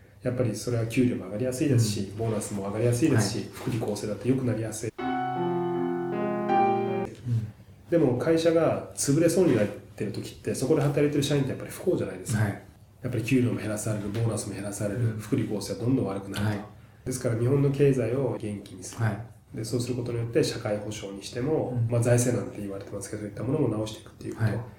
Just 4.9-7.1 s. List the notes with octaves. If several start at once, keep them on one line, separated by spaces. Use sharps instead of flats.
C3 F#4 F#5
F3
C3
G#3
A#2 G4 G5
F#3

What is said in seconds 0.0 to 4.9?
やっぱりそれは給料も上がりやすいですし、ボーナスも上がりやすいですし、福利厚生だって良くなりやすい。